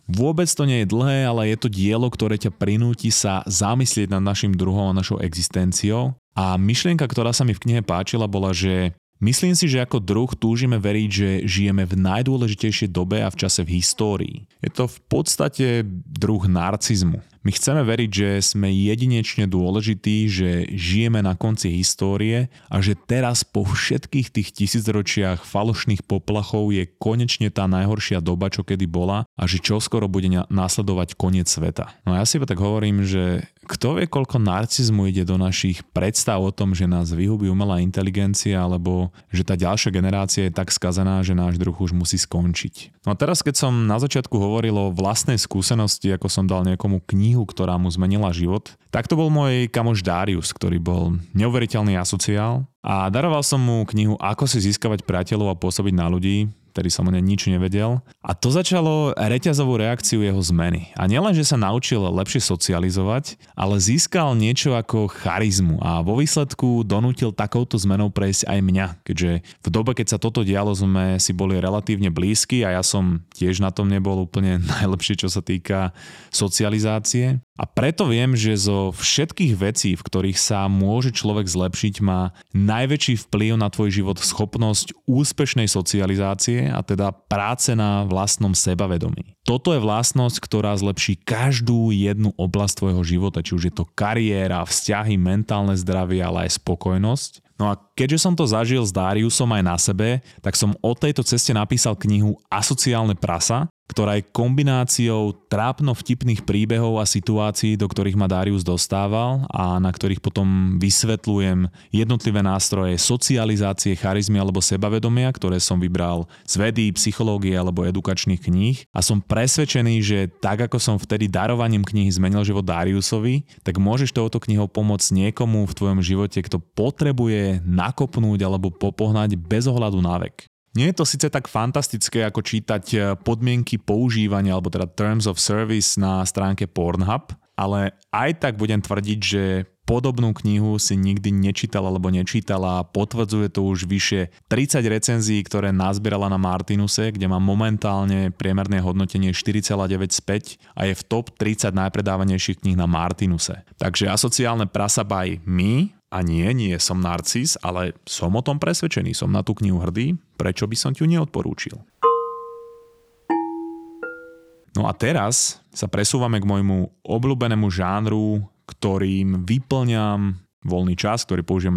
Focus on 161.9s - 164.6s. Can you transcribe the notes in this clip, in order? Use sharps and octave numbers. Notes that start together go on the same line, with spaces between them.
A#4 C6 D#6
E4 G#5
B4